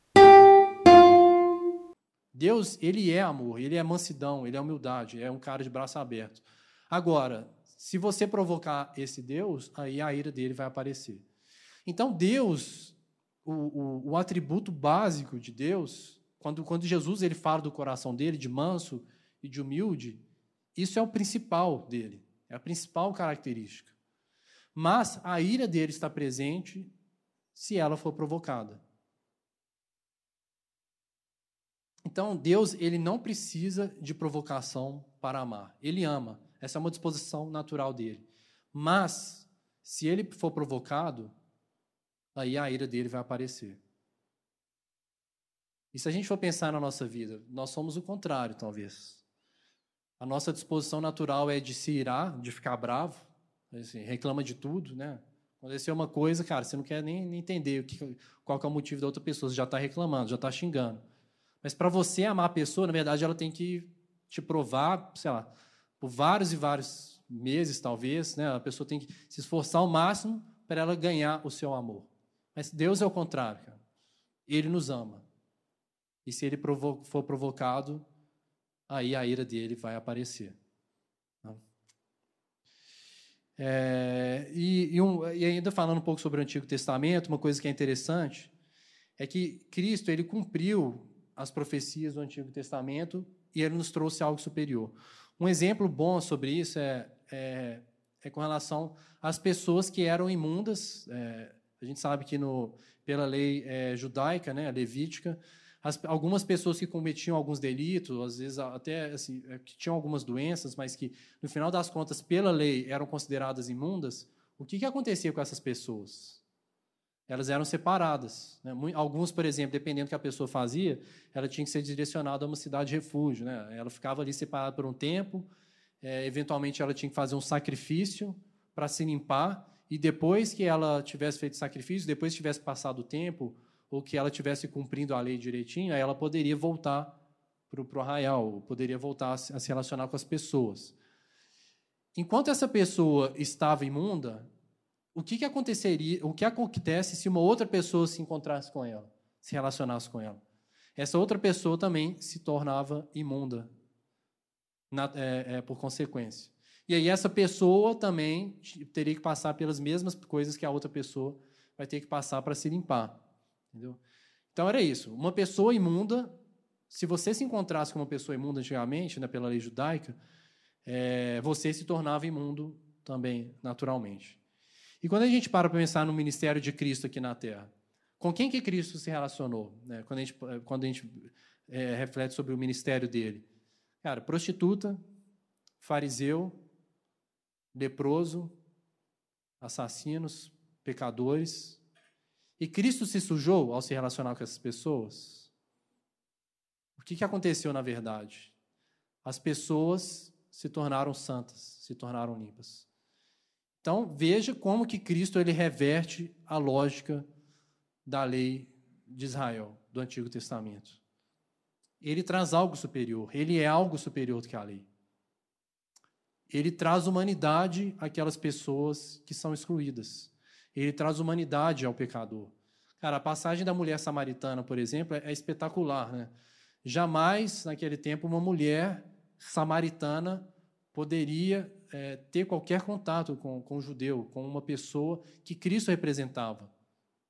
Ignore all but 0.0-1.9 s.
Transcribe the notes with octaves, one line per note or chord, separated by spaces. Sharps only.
G4
F4